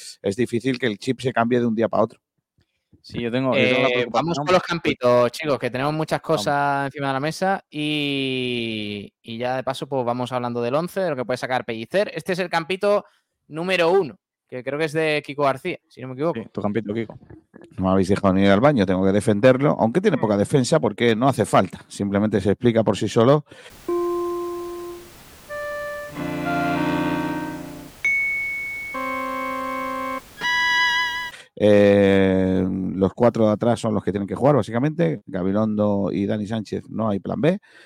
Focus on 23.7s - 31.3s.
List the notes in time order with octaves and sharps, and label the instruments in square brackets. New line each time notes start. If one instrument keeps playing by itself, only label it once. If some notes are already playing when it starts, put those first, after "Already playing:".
[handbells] F4
[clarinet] D5
[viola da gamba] F2 D3
[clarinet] F5
D#4
[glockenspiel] C#7
[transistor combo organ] C4 C#5
[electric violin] B5 G#6